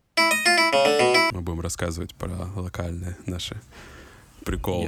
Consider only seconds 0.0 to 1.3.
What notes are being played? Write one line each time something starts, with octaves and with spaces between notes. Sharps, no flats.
E4
D#5
F4
E4
C#3
D3
B2
E4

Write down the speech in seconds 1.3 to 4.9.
Мы будем рассказывать про локальные наши приколы.